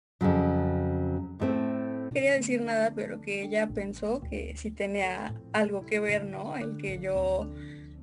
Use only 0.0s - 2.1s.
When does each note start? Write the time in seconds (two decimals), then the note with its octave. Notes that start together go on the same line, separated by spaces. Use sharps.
0.21 F2 C#3 F#3
1.40 A2 A3 C4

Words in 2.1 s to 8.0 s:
quería decir nada, pero que ella pensó que sí tenía algo que ver, ¿no? El que yo